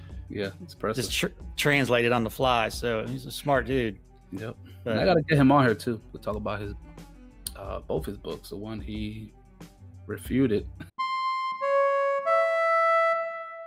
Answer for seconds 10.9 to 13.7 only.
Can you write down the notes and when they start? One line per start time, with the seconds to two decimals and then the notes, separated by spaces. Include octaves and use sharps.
10.99 C6
11.62 C#5
12.26 E5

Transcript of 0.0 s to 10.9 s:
Yeah, it's impressive. Just tr- translated on the fly. So he's a smart dude. Yep. But, I got to get him on here too to talk about his uh, both his books. The one he refuted